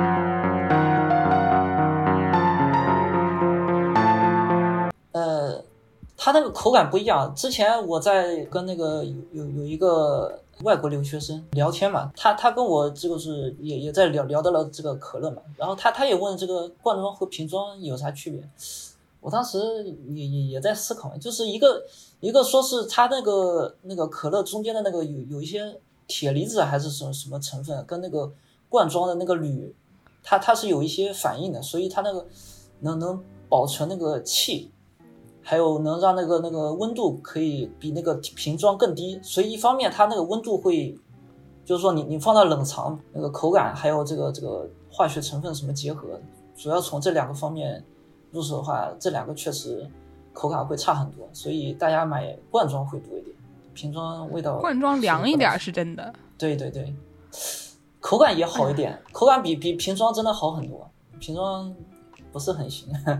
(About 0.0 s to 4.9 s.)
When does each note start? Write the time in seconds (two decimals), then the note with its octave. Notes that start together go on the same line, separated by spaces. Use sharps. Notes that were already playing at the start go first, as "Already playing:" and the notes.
Already playing: F#2 F3 F#5
0.17 F3
0.43 F#2
0.70 D#3 F#5
0.98 D#3
1.10 F5
1.25 F#2
1.31 F#5
1.51 F#2
1.78 D#3
2.06 F#2
2.33 F3 A5
2.59 C#3
2.74 A#5
2.87 F#2
3.14 F3
3.41 F3
3.68 F3
3.95 A2 A5
4.23 F3
4.50 F3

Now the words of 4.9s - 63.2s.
呃，它那个口感不一样。之前我在跟那个有有有一个外国留学生聊天嘛，他他跟我这个是也也在聊聊到了这个可乐嘛，然后他他也问这个罐装和瓶装有啥区别。我当时也也也在思考，就是一个一个说是它那个那个可乐中间的那个有有一些铁离子还是什么什么成分，跟那个罐装的那个铝，它它是有一些反应的，所以它那个能能保存那个气，还有能让那个那个温度可以比那个瓶装更低，所以一方面它那个温度会，就是说你你放到冷藏，那个口感还有这个这个化学成分什么结合，主要从这两个方面入手的话，这两个确实口感会差很多，所以大家买罐装会多一点，瓶装味道罐装凉一点是真的，对对对，口感也好一点，口感比比瓶装真的好很多，瓶装不是很行。